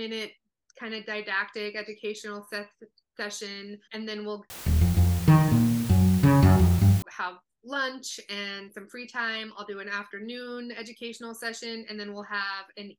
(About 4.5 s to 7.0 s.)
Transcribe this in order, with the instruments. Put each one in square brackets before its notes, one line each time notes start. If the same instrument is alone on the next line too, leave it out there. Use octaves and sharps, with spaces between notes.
[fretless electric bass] D#1
F2
F2
D#3
A#2
F#2
C#3
F#2
F2
G2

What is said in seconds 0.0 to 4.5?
minute kind of didactic educational session and then we'll